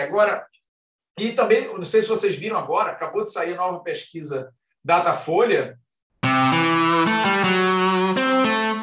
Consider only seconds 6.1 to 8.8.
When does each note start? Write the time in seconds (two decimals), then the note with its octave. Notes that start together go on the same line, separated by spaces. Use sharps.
6.24 C3
6.52 E3
7.07 A3
7.25 G3
7.44 F#3
8.17 C4
8.45 A3